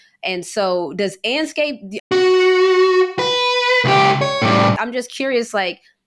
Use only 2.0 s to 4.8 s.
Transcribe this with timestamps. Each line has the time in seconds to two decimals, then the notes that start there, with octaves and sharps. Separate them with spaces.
2.12 F#4
3.19 B4
3.85 C#2 G4
4.21 C#5
4.42 A2 G3